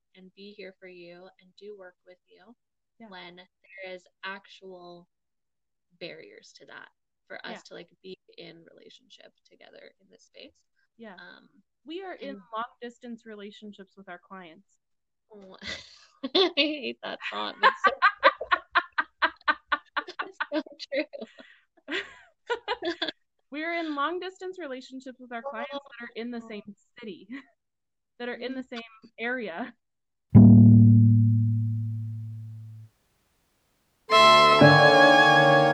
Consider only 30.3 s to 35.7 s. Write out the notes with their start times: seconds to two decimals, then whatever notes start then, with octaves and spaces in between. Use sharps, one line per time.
30.35 A2 G3 A#3
34.10 D2 A4 E5 C6
34.61 D3 D#3 A#3 C#5 G#5